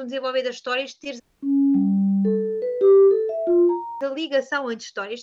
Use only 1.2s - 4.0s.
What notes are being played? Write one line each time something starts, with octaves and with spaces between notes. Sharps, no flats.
C#4
G3
A4
B4
G4
A4
E5
F4
A#5